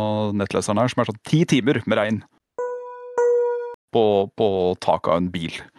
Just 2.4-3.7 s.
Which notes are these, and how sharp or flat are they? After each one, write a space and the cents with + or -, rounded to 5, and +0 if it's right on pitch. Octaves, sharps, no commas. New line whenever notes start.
B4 -5
B4 -45